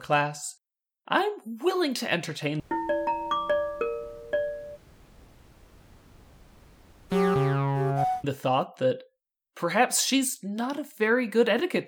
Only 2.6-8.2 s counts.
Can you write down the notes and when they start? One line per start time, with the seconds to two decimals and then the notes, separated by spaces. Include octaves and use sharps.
2.71 E4
2.89 D5
3.07 A#5
3.31 D6
3.50 D5
3.81 A#4
4.33 D5
7.12 F#3 G4
7.36 C#3
7.76 G4
7.96 F#5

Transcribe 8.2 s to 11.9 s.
the thought that perhaps she's not a very good etiquette